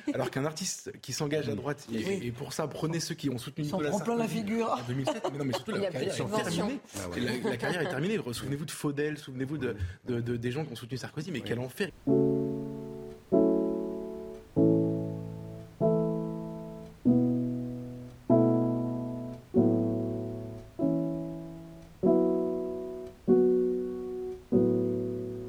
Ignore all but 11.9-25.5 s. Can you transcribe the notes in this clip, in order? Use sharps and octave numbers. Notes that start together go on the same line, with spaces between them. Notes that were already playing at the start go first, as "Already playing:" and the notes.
C#3 A3 F#4
F#3 A3 C#4 E4
A2 E3 A3 C#4
E3 A3 E4
B2 B3 E4
B2 A3 E4
A2 F#3 B3 F#4
E3 C#4 E4
F#3 B3 E4
F#3 B3 F#4
A2 F#3 B3